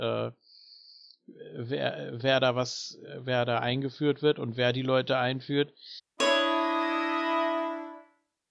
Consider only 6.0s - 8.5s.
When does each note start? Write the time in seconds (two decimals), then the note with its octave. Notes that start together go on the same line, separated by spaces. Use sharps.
6.20 D4 E4 C#5 D#5